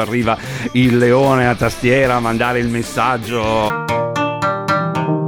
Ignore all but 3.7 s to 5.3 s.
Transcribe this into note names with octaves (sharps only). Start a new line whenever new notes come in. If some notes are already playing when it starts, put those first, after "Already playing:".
Already playing: D#3 A#3
A#2
D4
G3
D#3 G3
E3
C3 D#3
D#3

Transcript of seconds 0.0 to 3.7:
arriva il leone a tastiera a mandare il messaggio